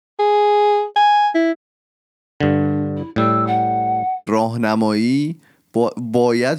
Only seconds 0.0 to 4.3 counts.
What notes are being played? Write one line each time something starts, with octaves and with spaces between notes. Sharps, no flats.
G#4
G#5
E4
G2 D3 D4
E4
A2 G3 E6
F#5